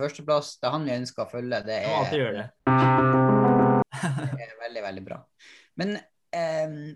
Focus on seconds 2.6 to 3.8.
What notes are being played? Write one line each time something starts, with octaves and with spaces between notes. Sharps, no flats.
C3
C3
C3
C3
G#3
B3
C3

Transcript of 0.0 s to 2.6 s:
førsteplass. Det er han vi ønsker å følge. Det er, det.